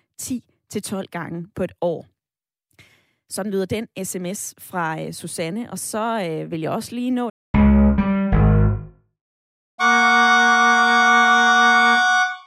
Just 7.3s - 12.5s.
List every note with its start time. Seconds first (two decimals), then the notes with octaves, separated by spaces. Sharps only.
7.54 C#2
7.98 G3
8.32 G#1
9.80 A#3 F#5 C#6 D6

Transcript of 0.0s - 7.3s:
10-12 gange på et år. Sådan lyder den sms fra øh, Susanne, og så øh, vil jeg også lige nå